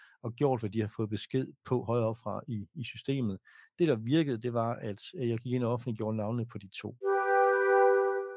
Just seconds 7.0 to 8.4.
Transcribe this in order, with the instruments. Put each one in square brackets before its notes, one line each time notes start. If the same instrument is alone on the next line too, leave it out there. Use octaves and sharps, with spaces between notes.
[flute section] G4 B4